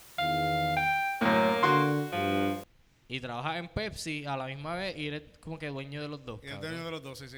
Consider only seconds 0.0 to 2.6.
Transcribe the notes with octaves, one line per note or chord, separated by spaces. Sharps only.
E2 D#3 F5
G5
F#2 A2 A#3 C#5
D3 F#4 C6
G2 F3